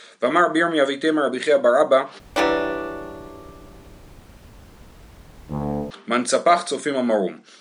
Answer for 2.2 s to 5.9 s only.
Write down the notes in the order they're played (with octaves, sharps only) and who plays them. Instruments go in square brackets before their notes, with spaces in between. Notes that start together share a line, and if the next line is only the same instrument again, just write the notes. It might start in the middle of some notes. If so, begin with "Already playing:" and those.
[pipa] E3 F#3 G3 D4
[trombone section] D2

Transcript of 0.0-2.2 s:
ואמר בירמיה ויתמר רבי חייא בר אבא,